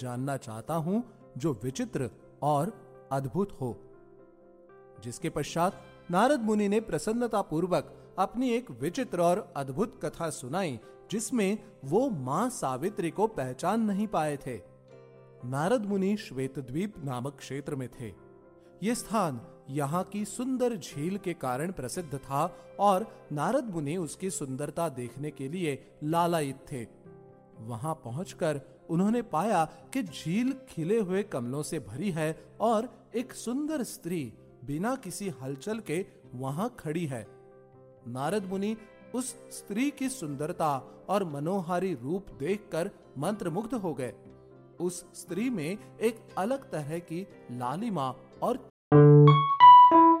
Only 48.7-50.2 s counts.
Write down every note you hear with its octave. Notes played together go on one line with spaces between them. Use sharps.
D3
C#6
B5
E4